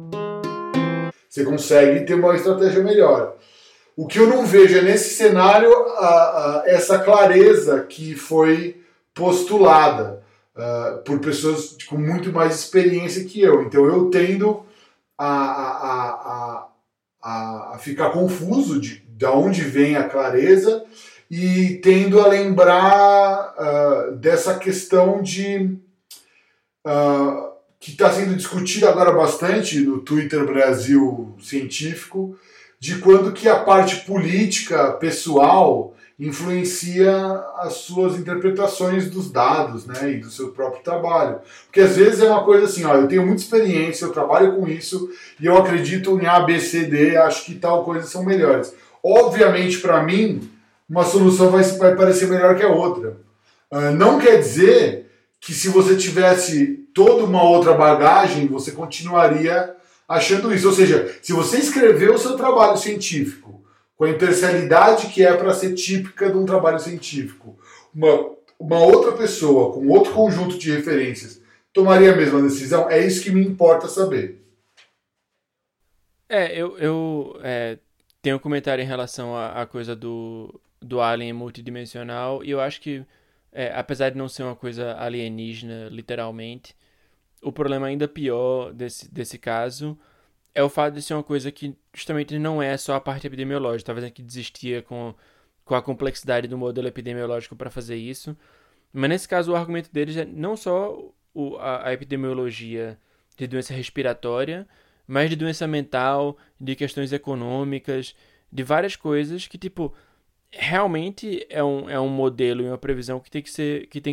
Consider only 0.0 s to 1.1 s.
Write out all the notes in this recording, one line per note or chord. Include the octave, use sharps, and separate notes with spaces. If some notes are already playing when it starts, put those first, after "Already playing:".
Already playing: E3
G#3
F4
E3 C4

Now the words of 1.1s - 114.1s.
você consegue ter uma estratégia melhor. O que eu não vejo é nesse cenário a, a, essa clareza que foi postulada uh, por pessoas com muito mais experiência que eu. Então eu tendo a, a, a ficar confuso de, de onde vem a clareza e tendo a lembrar uh, dessa questão de. Uh, que está sendo discutido agora bastante no Twitter Brasil Científico, de quando que a parte política pessoal influencia as suas interpretações dos dados, né, e do seu próprio trabalho. Porque às vezes é uma coisa assim, ó, eu tenho muita experiência, eu trabalho com isso e eu acredito em A, B, C, D, acho que tal coisa são melhores. Obviamente, para mim, uma solução vai, vai parecer melhor que a outra. Uh, não quer dizer que se você tivesse toda uma outra bagagem, você continuaria achando isso. Ou seja, se você escreveu o seu trabalho científico com a imparcialidade que é para ser típica de um trabalho científico, uma, uma outra pessoa com outro conjunto de referências tomaria a mesma decisão? É isso que me importa saber. É, eu, eu é, tenho um comentário em relação à, à coisa do, do alien multidimensional e eu acho que é, apesar de não ser uma coisa alienígena, literalmente, o problema ainda pior desse, desse caso é o fato de ser uma coisa que justamente não é só a parte epidemiológica. Talvez a gente desistia com, com a complexidade do modelo epidemiológico para fazer isso. Mas nesse caso, o argumento deles é não só o, a, a epidemiologia de doença respiratória, mas de doença mental, de questões econômicas, de várias coisas que, tipo, realmente é um, é um modelo e uma previsão que tem que ser, que tem